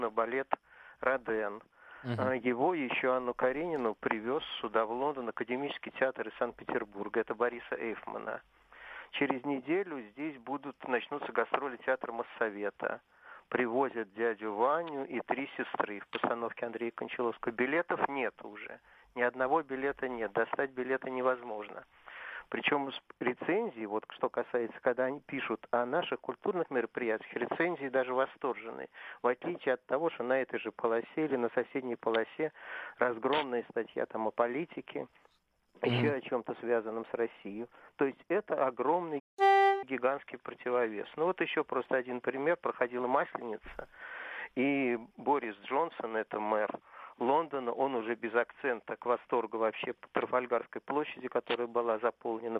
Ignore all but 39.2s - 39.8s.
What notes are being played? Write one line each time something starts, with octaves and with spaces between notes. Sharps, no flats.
G4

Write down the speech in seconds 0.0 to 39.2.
на балет «Роден». А, Его еще Анну Каренину привез сюда, в Лондон, Академический театр из Санкт-Петербурга. Это Бориса Эйфмана. Через неделю здесь будут начнутся гастроли театра Моссовета. Привозят дядю Ваню и три сестры в постановке Андрея Кончаловского. Билетов нет уже. Ни одного билета нет. Достать билета невозможно. Причем рецензии, вот что касается, когда они пишут о наших культурных мероприятиях, рецензии даже восторженные. В отличие от того, что на этой же полосе или на соседней полосе разгромная статья там о политике, еще о чем-то связанном с Россией. То есть это огромный